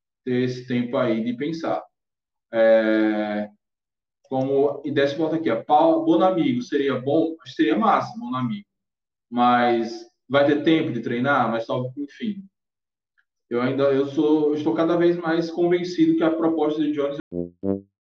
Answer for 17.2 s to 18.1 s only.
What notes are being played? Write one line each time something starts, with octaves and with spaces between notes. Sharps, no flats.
F2
G2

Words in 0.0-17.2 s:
ter esse tempo aí de pensar. É, como, e desse volta aqui, ó, bom amigo seria bom, seria massa, bom amigo, mas vai ter tempo de treinar, mas só, enfim. Eu ainda, eu sou, eu estou cada vez mais convencido que a proposta de Jones